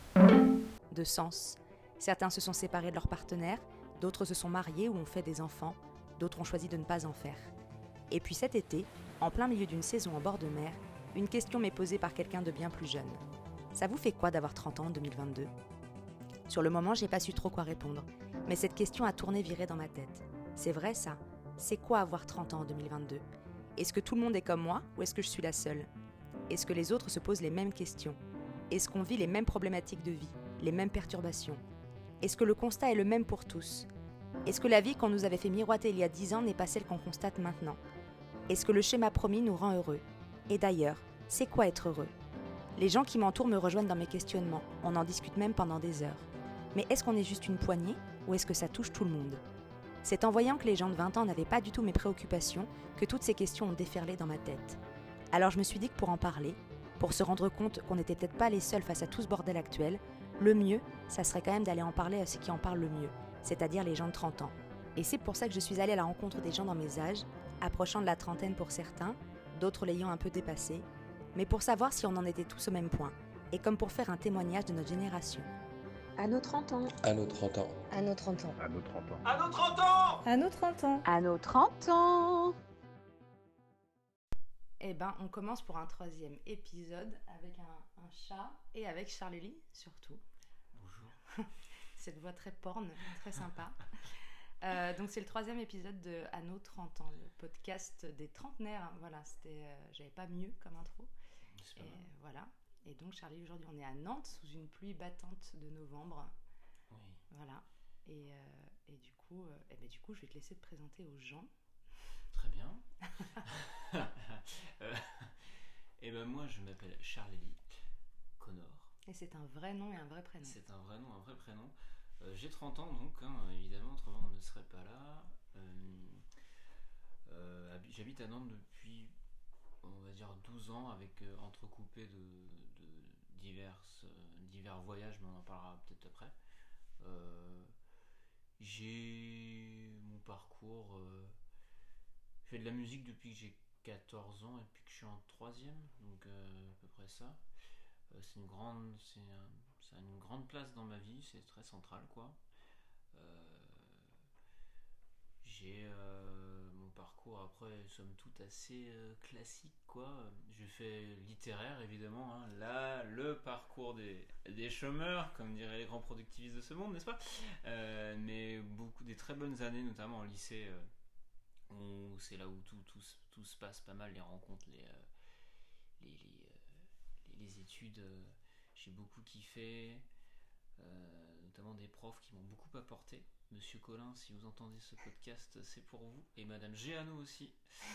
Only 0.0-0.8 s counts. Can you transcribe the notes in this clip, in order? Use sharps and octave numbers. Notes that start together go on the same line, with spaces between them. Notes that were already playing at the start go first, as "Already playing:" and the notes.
F#3 G3 A3 C4 A4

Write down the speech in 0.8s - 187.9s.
de sens. Certains se sont séparés de leur partenaire, d'autres se sont mariés ou ont fait des enfants, d'autres ont choisi de ne pas en faire. Et puis cet été, en plein milieu d'une saison en bord de mer, une question m'est posée par quelqu'un de bien plus jeune. Ça vous fait quoi d'avoir 30 ans en 2022 Sur le moment, j'ai pas su trop quoi répondre, mais cette question a tourné viré dans ma tête. C'est vrai ça? C'est quoi avoir 30 ans en 2022 Est-ce que tout le monde est comme moi ou est-ce que je suis la seule? Est-ce que les autres se posent les mêmes questions? Est-ce qu'on vit les mêmes problématiques de vie, les mêmes perturbations? Est-ce que le constat est le même pour tous? Est-ce que la vie qu'on nous avait fait miroiter il y a 10 ans n'est pas celle qu'on constate maintenant? Est-ce que le schéma promis nous rend heureux? Et d'ailleurs, c'est quoi être heureux? Les gens qui m'entourent me rejoignent dans mes questionnements, on en discute même pendant des heures. Mais est-ce qu'on est juste une poignée ou est-ce que ça touche tout le monde? C'est en voyant que les gens de 20 ans n'avaient pas du tout mes préoccupations que toutes ces questions ont déferlé dans ma tête. Alors je me suis dit que pour en parler, pour se rendre compte qu'on n'était peut-être pas les seuls face à tout ce bordel actuel, le mieux, ça serait quand même d'aller en parler à ceux qui en parlent le mieux, c'est-à-dire les gens de 30 ans. Et c'est pour ça que je suis allée à la rencontre des gens dans mes âges, approchant de la trentaine pour certains, d'autres l'ayant un peu dépassé, mais pour savoir si on en était tous au même point, et comme pour faire un témoignage de notre génération. À nos 30 ans. À nos 30 ans. À nos 30 ans. À nos 30 ans. À nos 30 ans À nos 30 ans. À nos 30 ans. Eh ben, on commence pour un troisième épisode avec un, un chat et avec Charlélie surtout. Cette voix très porne, très sympa. Euh, donc c'est le troisième épisode de À nos 30 ans, le podcast des trentenaires. Voilà, c'était, euh, j'avais pas mieux comme intro. Et voilà. Et donc Charlie, aujourd'hui, on est à Nantes sous une pluie battante de novembre. Oui. Voilà. Et, euh, et du coup, eh ben, du coup, je vais te laisser te présenter aux gens. Très bien. Et ben moi je m'appelle Charlélie Connor. Et c'est un vrai nom et un vrai prénom. C'est un vrai nom, un vrai prénom. Euh, J'ai 30 ans donc, hein, évidemment, autrement on ne serait pas là. Euh, euh, habi- J'habite à Nantes depuis, on va dire, 12 ans, avec entrecoupé de, de divers, voyages, mais on en parlera peut-être après. J'ai mon parcours. je fais de la musique depuis que j'ai 14 ans et puis que je suis en troisième, donc à peu près ça. Euh, c'est une grande, c'est a une grande place dans ma vie, c'est très central quoi. Euh, j'ai euh, mon parcours après, somme toute assez classique quoi. Je fais littéraire évidemment, hein. là le parcours des, des chômeurs, comme diraient les grands productivistes de ce monde, n'est-ce pas? Mais beaucoup des très bonnes années, notamment en lycée. où c'est là où tout, tout, tout se passe pas mal, les rencontres, les, les- études. euh, j'ai beaucoup kiffé, euh, notamment des profs qui m'ont beaucoup apporté. Monsieur Colin, si vous entendez ce podcast, c'est pour vous. Et Madame Géano aussi.